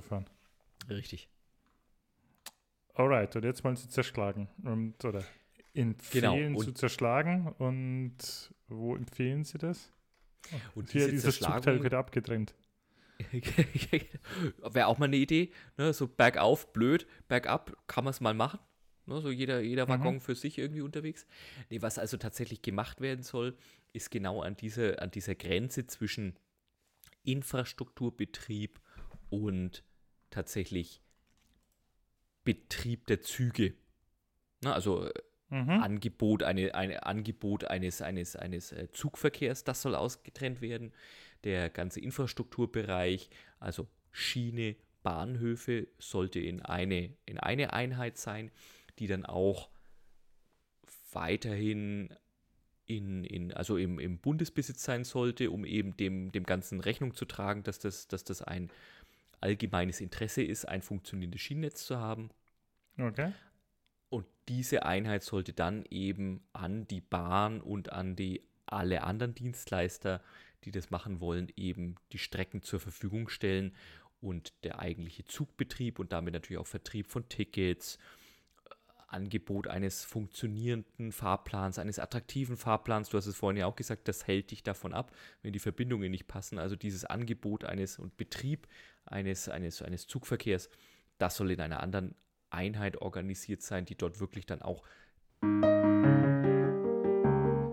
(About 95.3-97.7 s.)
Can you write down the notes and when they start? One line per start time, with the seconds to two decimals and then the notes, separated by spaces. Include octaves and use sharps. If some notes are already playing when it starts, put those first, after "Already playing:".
95.43 G#2
95.63 G#2 D#5
95.83 G#2
96.03 C#3
96.23 C#3
96.44 G3
96.64 G3
96.84 A#3
97.04 G3
97.24 C#2
97.44 A#3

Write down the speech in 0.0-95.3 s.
fahren. Richtig. Alright, und jetzt wollen sie zerschlagen und oder empfehlen genau. zu zerschlagen und wo empfehlen sie das? Und hier dieses Zugteil wird abgetrennt. Wäre auch mal eine Idee, ne? so bergauf blöd, bergab kann man es mal machen. Ne, so jeder, jeder Waggon mhm. für sich irgendwie unterwegs. Nee, was also tatsächlich gemacht werden soll, ist genau an, diese, an dieser Grenze zwischen Infrastrukturbetrieb und tatsächlich Betrieb der Züge. Na, also mhm. Angebot, eine, eine Angebot eines, eines, eines äh, Zugverkehrs, das soll ausgetrennt werden. Der ganze Infrastrukturbereich, also Schiene, Bahnhöfe, sollte in eine, in eine Einheit sein die dann auch weiterhin in, in, also im, im Bundesbesitz sein sollte, um eben dem, dem Ganzen Rechnung zu tragen, dass das, dass das ein allgemeines Interesse ist, ein funktionierendes Schienennetz zu haben. Okay. Und diese Einheit sollte dann eben an die Bahn und an die alle anderen Dienstleister, die das machen wollen, eben die Strecken zur Verfügung stellen und der eigentliche Zugbetrieb und damit natürlich auch Vertrieb von Tickets, Angebot eines funktionierenden Fahrplans, eines attraktiven Fahrplans. Du hast es vorhin ja auch gesagt, das hält dich davon ab, wenn die Verbindungen nicht passen. Also dieses Angebot eines und Betrieb eines, eines, eines Zugverkehrs, das soll in einer anderen Einheit organisiert sein, die dort wirklich dann auch